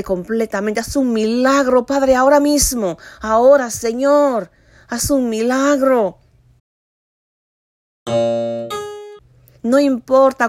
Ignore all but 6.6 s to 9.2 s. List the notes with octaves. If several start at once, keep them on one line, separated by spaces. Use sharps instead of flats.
A#2
G#4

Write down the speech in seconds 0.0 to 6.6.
completamente. Haz un milagro, Padre, ahora mismo. Ahora, Señor. Haz un milagro.